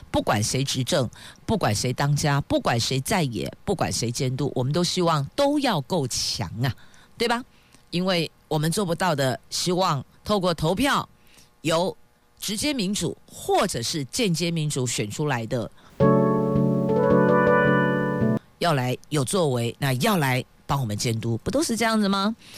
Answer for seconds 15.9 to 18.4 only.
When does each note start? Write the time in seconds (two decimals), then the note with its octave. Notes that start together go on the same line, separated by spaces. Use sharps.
16.00 C#3 F#3 A3 D4 A4 C#5
16.56 C#3 F#3 A3 D4
16.89 A4
16.96 B4
17.03 C#5
17.10 C#3 F#3 A3 D4 B4 D5
17.29 B4 D5
17.47 B4 D5
17.65 C#3 F#3 A3 D4
18.21 B2 A3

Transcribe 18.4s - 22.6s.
要来有作为，那要来帮我们监督，不都是这样子吗？